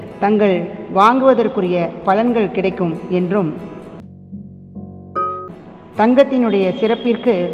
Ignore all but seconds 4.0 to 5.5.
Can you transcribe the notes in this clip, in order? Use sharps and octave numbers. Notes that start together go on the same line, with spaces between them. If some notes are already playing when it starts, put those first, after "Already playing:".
Already playing: F#1
F#1
F#1
F#3 A4 C#5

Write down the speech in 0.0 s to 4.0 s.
தங்கள் வாங்குவதற்குரிய பலன்கள் கிடைக்கும் என்றும்